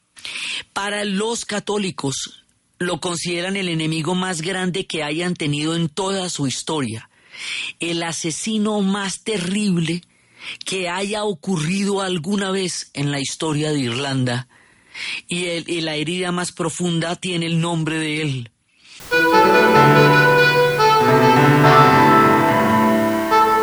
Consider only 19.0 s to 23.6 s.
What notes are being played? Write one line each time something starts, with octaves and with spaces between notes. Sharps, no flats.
E3 B4
F#3 A4
G3
A3 B4
D3 A4
B4
B4
B4
A4
B2
C3
A4
D3
C3 D4 F#4 A4
G2
A2
G2
A2
G2
A2
A4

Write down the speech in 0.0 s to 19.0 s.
Para los católicos, lo consideran el enemigo más grande que hayan tenido en toda su historia, el asesino más terrible que haya ocurrido alguna vez en la historia de Irlanda y, la herida más profunda tiene el nombre de él.